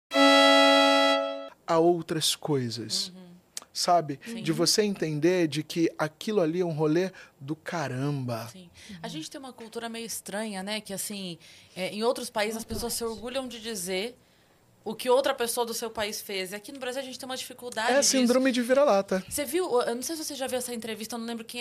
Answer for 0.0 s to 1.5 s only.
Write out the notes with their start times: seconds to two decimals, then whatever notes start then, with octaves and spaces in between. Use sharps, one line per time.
0.14 C#4 E5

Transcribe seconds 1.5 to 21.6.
a outras coisas. Sabe? De você entender de que aquilo ali é um rolê do caramba. Sim. A gente tem uma cultura meio estranha, né? Que assim, é, em outros países as pessoas se orgulham de dizer o que outra pessoa do seu país fez. E aqui no Brasil a gente tem uma dificuldade É disso. síndrome de vira-lata. Você viu, eu não sei se você já viu essa entrevista, eu não lembro quem